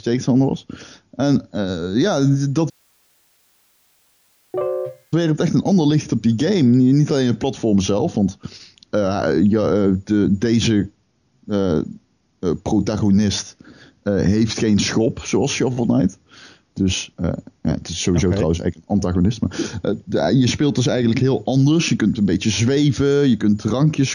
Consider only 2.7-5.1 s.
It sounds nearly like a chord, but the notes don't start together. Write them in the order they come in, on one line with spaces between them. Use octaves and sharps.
F#4 D5 C5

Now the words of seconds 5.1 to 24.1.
werpt echt een ander licht op die game. Niet alleen het platform zelf, want eh, eh, de, deze protagonist heeft geen schop, zoals Shovel Knight. Dus eh, ja, het is sowieso trouwens eigenlijk een antagonist. Maar eh, je speelt dus eigenlijk heel anders. Je kunt een beetje zweven. Je kunt drankjes